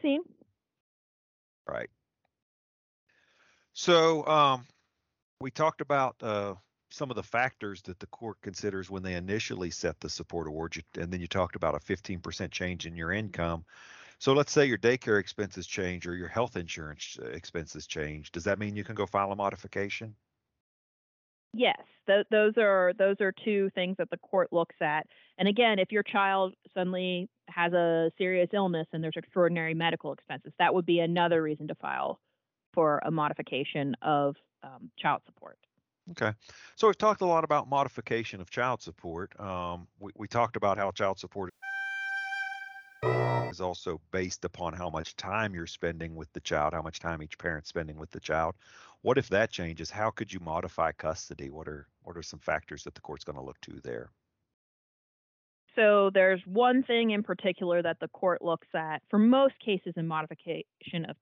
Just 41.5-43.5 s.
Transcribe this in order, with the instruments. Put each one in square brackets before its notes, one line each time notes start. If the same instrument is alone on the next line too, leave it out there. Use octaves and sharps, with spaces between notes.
[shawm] G5
[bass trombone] B1 [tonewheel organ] B2 D5 A#5 [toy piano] F#4 A4 [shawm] E5